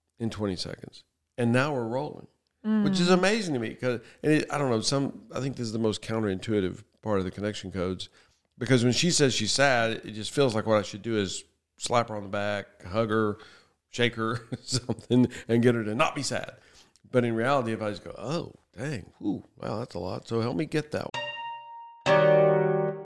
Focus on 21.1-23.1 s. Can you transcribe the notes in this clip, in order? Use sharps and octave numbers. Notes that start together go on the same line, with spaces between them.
A#5
D#3 F#3 G3